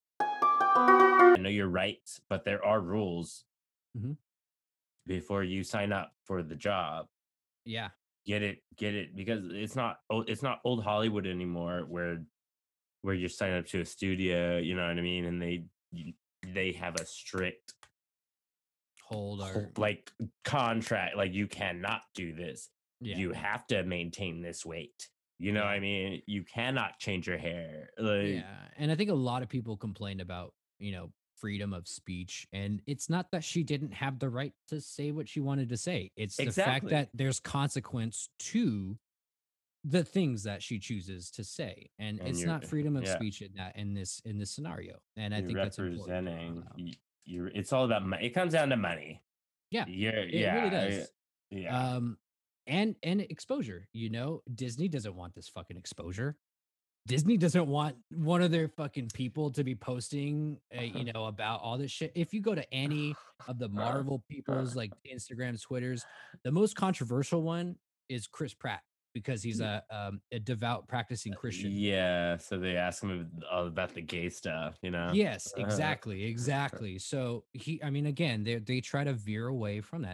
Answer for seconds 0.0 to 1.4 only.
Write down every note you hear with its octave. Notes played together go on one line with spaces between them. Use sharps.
G#5
D6
G5
B3
F#4
F#4
F4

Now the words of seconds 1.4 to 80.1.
yeah, you're right, but there are rules Mhm. before you sign up for the job Yeah. Get it get it because it's not it's not old hollywood anymore where where you're signing up to a studio you know what i mean and they they have a strict Hold our like contract like you cannot do this yeah. you have to maintain this weight you know what Yeah. i mean you cannot change your hair like yeah and i think a lot of people complain about you know freedom of speech and it's not that she didn't have the right to say what she wanted to say it's the fact that there's consequence to the things that she chooses to say and, And it's not freedom of yeah. speech in that in this in this scenario and i you're think that's important. representing you, you're it's all about money it comes down to money. Yeah, you're, it yeah really I- does. yeah. Um and and exposure you know disney doesn't want this fucking exposure disney doesn't want one of their fucking people to be posting uh, you know about all this shit if you go to any of the marvel people's like instagrams twitters the most controversial one is chris pratt because he's a um, a devout practicing christian Yeah, so they ask him about the gay stuff, you know? Yes, Uh, exactly, exactly. So he, I mean, again, they they try to veer away from that.